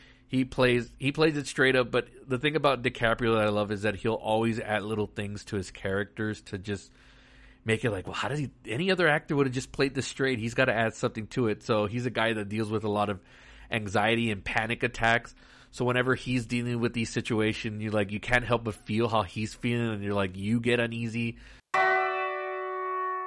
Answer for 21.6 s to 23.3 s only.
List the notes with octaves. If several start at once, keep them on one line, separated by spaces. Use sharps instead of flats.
F#4 D5 E5